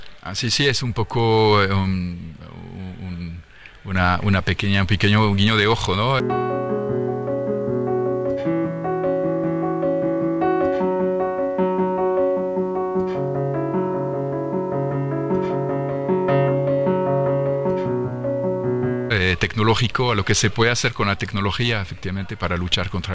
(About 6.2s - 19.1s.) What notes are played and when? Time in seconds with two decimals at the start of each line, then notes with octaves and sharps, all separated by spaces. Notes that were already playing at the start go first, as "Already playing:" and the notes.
Already playing: B2 G#3
6.30 F#4
6.50 C#4
6.69 G#3
6.89 B2
7.08 F#4
7.27 C#4
7.47 G#3
7.67 B2
7.87 F#4
8.06 C#4
8.25 C#4
8.45 E3
8.65 E3
8.84 F#4
9.03 C#4
9.23 E3
9.43 E3
9.62 F#4
9.82 C#4
10.02 E3
10.21 E3
10.41 F#4
10.61 C#4
10.80 F#3
11.00 F#3
11.20 F#4
11.38 C#4
11.58 F#3
11.78 F#3
11.98 F#4
12.17 C#4
12.36 F#3
12.56 F#3
12.75 F#4
12.95 F#3
13.15 C#3
13.35 C#3
13.54 E4
13.74 F#3
13.93 C#3
14.13 C#3
14.32 E4
14.52 F#3
14.72 C#3
14.91 C#3
15.11 E4
15.30 F#3
15.50 C#3
15.69 C#3
15.89 C#4
16.08 F#3
16.28 C#3
16.48 C#3
16.67 C#4
16.86 F#3
17.06 C#3
17.26 C#3
17.46 C#4
17.65 F#3
17.85 B2
18.04 B2
18.24 C#4
18.43 F#3
18.64 B2
18.83 B2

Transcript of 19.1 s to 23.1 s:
Eh, tecnológico a lo que se puede hacer con la tecnología efectivamente para luchar contra